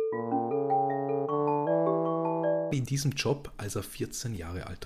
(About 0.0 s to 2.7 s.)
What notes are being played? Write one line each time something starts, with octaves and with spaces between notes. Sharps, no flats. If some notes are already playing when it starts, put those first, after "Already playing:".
Already playing: A4
A#2 F4
C#4
C#3 A4
G5
E5
A4
D3 C#6
A5
E3 D5
G4
C#6
A5
D5